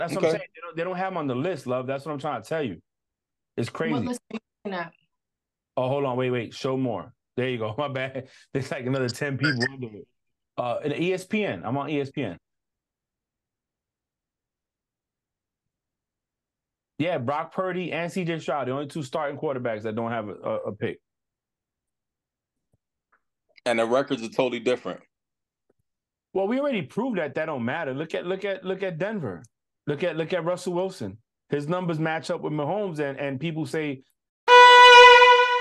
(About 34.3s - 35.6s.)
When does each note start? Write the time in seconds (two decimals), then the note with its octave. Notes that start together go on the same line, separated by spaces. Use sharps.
34.49 B4